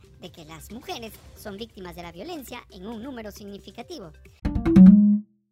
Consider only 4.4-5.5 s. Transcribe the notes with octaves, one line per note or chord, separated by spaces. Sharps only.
D4
A#3
E4
F#3
G#3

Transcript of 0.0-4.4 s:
de que las mujeres son víctimas de la violencia en un número significativo.